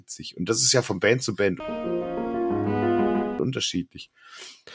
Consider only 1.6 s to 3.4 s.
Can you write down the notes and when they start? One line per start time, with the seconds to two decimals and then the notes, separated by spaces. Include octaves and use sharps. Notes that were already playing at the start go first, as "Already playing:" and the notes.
Already playing: D#4
1.68 A#3
1.84 F3
2.01 C#4 F4
2.17 A#3
2.34 F4
2.50 G#2
2.66 G#3 B3
2.82 F4
2.99 G#3
3.15 G#3